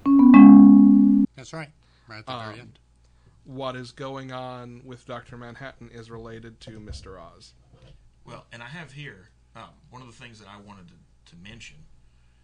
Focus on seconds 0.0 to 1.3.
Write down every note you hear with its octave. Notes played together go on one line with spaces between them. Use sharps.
C#4
B3
G#3 C#4